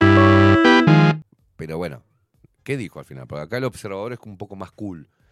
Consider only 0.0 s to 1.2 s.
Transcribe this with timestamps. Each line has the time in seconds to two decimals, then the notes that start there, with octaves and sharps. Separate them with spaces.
0.01 G2 E4
0.17 C#5
0.65 B3 G4 B4
0.87 D#3 F3 G#3